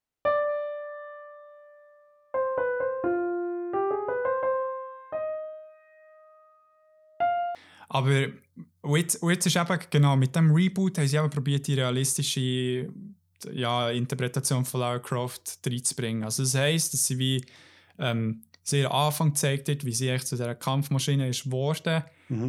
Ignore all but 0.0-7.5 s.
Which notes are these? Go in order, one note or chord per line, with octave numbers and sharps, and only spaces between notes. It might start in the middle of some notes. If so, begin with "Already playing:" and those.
D5
C5
B4
C5
F4
G4
G#4
B4
C5
C5
D#5
F5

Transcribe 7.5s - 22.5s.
Aber jetzt, jetzt ist eben, genau, mit dem Reboot haben sie eben probiert, die realistische ja, Interpretation von Lara Croft reinzubringen. Also das heisst, dass sie wie ähm, sehr Anfang gezeigt hat, wie sie echt zu dieser Kampfmaschine ist geworden mhm.